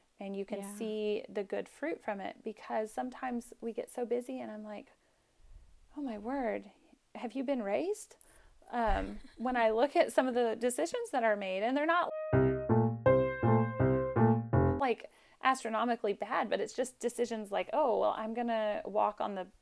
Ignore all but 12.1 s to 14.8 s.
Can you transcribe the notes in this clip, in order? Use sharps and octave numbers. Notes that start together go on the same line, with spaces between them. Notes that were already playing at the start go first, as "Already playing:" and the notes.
Already playing: D#5
C2
A#2 A3
C2 C5
A#2 A3
C2
A#2 A3
F1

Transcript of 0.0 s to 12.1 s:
And you can yeah. see the good fruit from it because sometimes we get so busy, and I'm like, oh my word, have you been raised? Um, when I look at some of the decisions that are made, and they're not